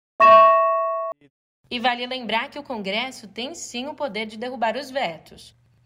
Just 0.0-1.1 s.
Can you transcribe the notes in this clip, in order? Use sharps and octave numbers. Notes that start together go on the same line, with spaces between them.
E5 C#6 A#6 E7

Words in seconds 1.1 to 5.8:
E vale lembrar que o Congresso tem sim o poder de derrubar os vetos.